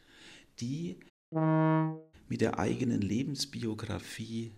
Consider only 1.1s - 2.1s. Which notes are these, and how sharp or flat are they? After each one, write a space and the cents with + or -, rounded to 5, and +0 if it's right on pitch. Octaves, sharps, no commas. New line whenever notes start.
D#3 +30